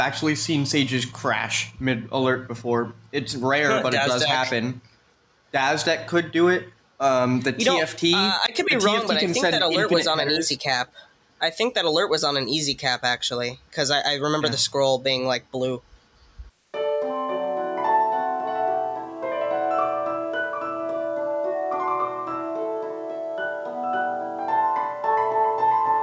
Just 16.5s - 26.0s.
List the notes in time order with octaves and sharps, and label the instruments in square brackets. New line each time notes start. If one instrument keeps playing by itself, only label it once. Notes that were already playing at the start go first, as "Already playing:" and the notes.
[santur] A4 [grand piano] D5
[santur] C4
[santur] F#3 [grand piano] D5
[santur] E4 [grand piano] F#5
[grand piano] B5
[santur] A3 [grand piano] A5
[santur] C4 [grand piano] F#5
[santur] A3 [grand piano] E5
[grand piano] F#5
E5
[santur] G4
E4
[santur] B4 [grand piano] C5
[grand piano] D5
E5
[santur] E4 [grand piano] F#5
[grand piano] E6
[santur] D5 [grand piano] D6
[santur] E4 [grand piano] E6
[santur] B4 [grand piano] F#6
[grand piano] D6
[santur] E4 [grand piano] E6
[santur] D5
D4
F#4
[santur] D4 [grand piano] D6
[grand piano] C6
D6
[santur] C5 [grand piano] D6
[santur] E4 [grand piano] E6
[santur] A4
E4
E5
[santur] G3 [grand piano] F#6
[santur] B3
[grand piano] E6
[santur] G3 [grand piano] F#6
[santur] E4
[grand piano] G5
[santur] C5 [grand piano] A5
[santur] D4 [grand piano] B5
[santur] A3 [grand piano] A5
[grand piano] B5
[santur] A4 [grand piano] A5
[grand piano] B5
[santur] C5 [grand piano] A5
[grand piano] B5
[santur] D4 [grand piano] A5